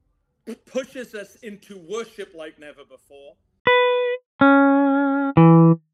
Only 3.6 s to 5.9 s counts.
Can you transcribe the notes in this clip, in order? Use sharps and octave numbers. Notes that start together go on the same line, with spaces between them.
B4
C#4
E3